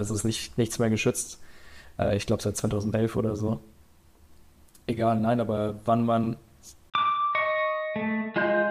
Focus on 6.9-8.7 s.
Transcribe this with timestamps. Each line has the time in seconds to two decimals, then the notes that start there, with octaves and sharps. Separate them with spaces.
6.95 D6
7.35 D#5 C#6
7.96 A3
8.36 G#3 F4 D#5 C6 G6